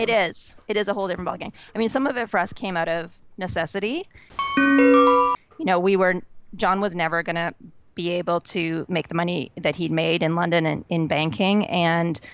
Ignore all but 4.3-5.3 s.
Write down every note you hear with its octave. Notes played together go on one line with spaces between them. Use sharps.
C#6
C#4
B4
D6
B5